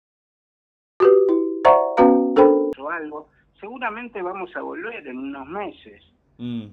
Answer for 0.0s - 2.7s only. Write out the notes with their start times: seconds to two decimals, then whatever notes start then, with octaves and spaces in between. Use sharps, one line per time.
1.00 F#4 G4 B4
1.29 E4
1.65 C5 D5 E5 F#5 A#5 C#6
1.97 B3 C#4 F#4 B4 F5 A#5
2.36 D4 A4 A#4 C5 G5 B5